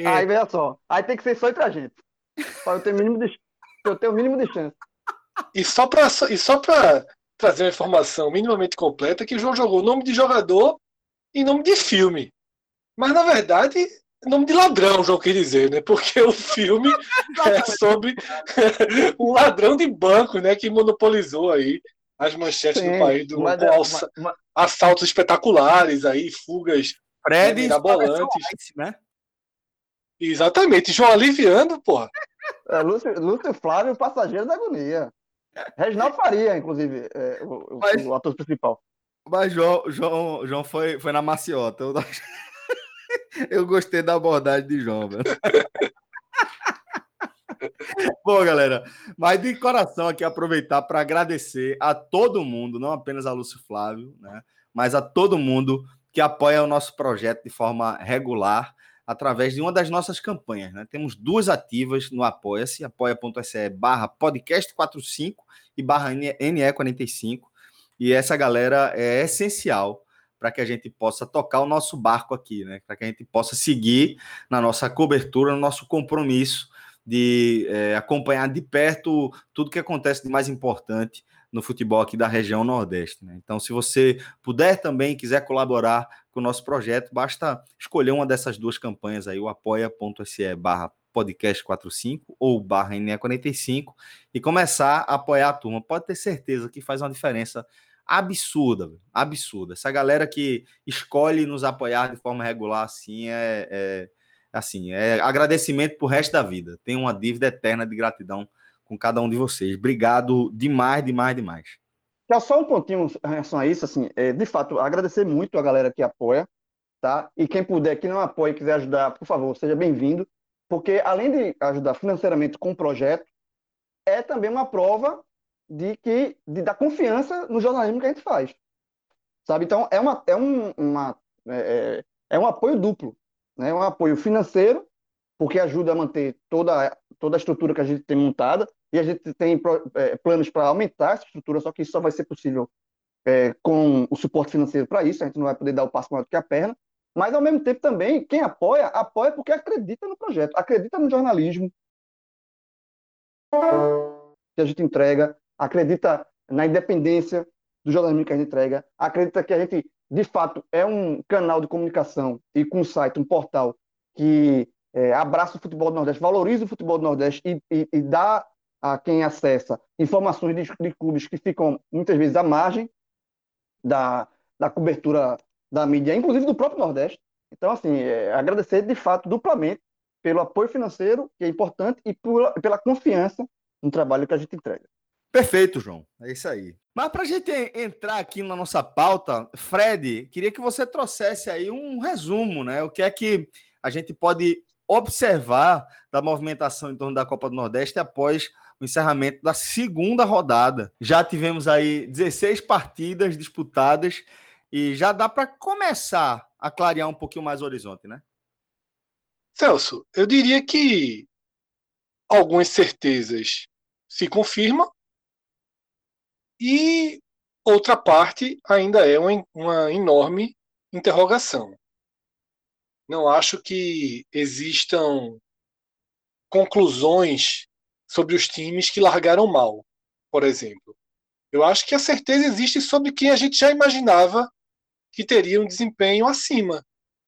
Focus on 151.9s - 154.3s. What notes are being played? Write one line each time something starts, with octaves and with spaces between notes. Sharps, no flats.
D4
E4
D3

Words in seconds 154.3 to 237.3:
que a gente entrega, acredita na independência do jornalismo que a gente entrega, acredita que a gente, de fato, é um canal de comunicação e com um site, um portal que é, abraça o futebol do Nordeste, valoriza o futebol do Nordeste e, e, e dá a quem acessa informações de, de, clubes que ficam muitas vezes à margem da, da cobertura da mídia, inclusive do próprio Nordeste. Então, assim, é, agradecer de fato duplamente pelo apoio financeiro, que é importante, e por, pela confiança no trabalho que a gente entrega. Perfeito, João. É isso aí. Mas para a gente entrar aqui na nossa pauta, Fred, queria que você trouxesse aí um resumo, né? O que é que a gente pode observar da movimentação em torno da Copa do Nordeste após encerramento da segunda rodada. Já tivemos aí 16 partidas disputadas e já dá para começar a clarear um pouquinho mais o horizonte, né? Celso, eu diria que algumas certezas se confirmam e outra parte ainda é uma enorme interrogação não acho que existam conclusões sobre os times que largaram mal, por exemplo. Eu acho que a certeza existe sobre quem a gente já imaginava que teria um desempenho acima,